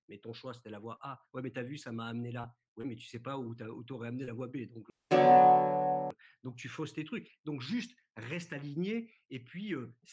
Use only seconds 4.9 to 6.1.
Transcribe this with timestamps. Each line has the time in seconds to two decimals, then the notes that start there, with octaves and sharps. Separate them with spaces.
5.11 D3 F#3 B3 D4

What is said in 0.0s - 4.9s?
Mais ton choix, c'était la voie A. Ouais, mais tu as vu, ça m'a amené là. Ouais, mais tu sais pas où tu aurais amené la voie B.